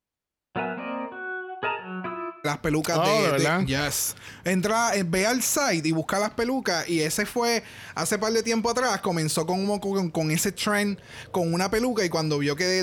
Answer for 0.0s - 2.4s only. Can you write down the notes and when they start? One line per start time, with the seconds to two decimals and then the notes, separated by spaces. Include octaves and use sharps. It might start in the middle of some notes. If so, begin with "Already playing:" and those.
0.56 F#3 B3 A#4 E5 G#5
0.77 A#3 C4 A#4 D5 D#5
1.12 F#4
1.63 G#4 A#4 D#5 A5 A#5
1.79 F#3
2.04 E4 F4 D#6 E6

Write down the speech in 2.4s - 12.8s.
las pelucas Oh, de, ¿de? Yes. Entra, eh, ve al site y busca las pelucas. Y ese fue hace par de tiempo atrás. Comenzó con, como con, con ese trend con una peluca. Y cuando vio que